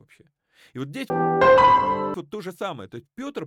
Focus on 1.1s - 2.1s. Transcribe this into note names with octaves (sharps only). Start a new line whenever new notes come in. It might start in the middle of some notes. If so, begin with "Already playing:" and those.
Already playing: E3 B3 D4 G4
C5
B5
G2 D3 G3 D4 A4